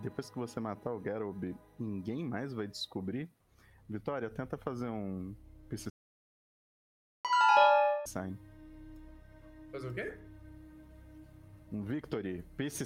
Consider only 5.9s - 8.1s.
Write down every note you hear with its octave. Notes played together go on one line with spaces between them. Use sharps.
B5
F6
A5
G#5
D5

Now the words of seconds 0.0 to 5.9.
depois que você matar o Geralt, ninguém mais vai descobrir? Vitória, tenta fazer um Peace